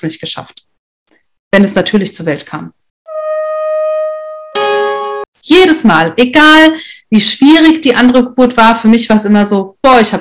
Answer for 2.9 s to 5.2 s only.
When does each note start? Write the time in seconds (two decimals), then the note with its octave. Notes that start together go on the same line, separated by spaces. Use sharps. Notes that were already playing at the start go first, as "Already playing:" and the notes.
3.09 D#5
4.55 G#4 C#5